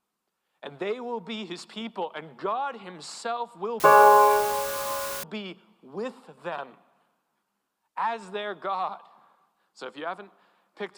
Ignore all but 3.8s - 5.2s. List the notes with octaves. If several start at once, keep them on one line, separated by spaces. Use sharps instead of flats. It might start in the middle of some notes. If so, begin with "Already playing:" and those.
G#3 C#5 D6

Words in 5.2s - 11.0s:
be with them as their God. So if you haven't picked